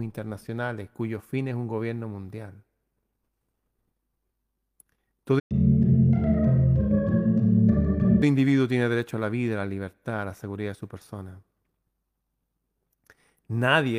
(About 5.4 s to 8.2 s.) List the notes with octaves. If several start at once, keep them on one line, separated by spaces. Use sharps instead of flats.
D#2 C#3 F#3 A3
F2 C3 F3 A3
D#2 D3 F3 A3 F5
E5
D#5
D2 C3 F3 C5
G2 D#3 G#3 C5
C#5
A#2 F3 A3
A2 F#3 A3
D#2 D3 G3 D5
D5
A#2 F#3 A3 D5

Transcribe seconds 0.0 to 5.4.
internacionales, cuyo fin es un gobierno mundial. Todo